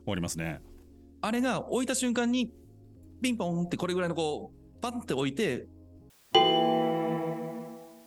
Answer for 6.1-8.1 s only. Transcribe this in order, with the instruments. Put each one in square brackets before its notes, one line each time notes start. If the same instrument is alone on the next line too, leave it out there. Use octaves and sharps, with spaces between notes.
[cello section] E3 A#3 [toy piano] F4 F#4 A4 [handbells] G5 [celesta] F#7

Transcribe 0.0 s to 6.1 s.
終わりますね。あれが置いた瞬間に、ピンポンってこれぐらいのこう、パンって置いて、